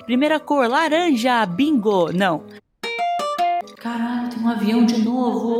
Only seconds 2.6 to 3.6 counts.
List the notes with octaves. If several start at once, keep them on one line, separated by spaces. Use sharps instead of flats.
A#4
F5
D5
F4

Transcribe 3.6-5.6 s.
Caralho, tem um avião de novo.